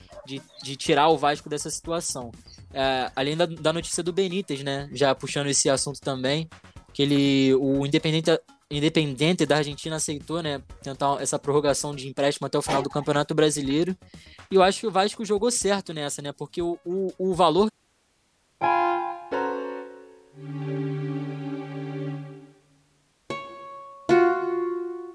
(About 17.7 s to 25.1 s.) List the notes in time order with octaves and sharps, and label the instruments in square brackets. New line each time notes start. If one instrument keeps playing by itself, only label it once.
[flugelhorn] F4 [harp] G5 G#5 B5
[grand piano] C#4 F#4 A4 B4 C5 A#5
[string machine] D3 C#4 G4
[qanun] C#5
F4 F#4